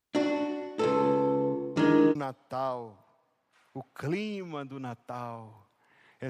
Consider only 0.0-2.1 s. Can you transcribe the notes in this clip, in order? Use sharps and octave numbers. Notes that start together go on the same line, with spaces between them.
D4 F#4
C#2 G#2 A4 B4
D#3 G#3 D4 E4 A#4